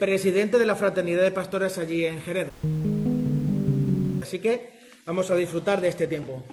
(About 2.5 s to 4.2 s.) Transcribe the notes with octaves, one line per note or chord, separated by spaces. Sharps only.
D#3
G#3
B3
D3
G3
C#3
F#3